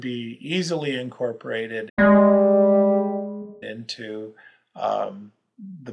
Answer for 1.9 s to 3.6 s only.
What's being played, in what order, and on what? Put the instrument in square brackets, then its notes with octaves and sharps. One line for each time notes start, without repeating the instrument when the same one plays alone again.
[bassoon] G3 [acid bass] G#3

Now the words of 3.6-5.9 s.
into um, the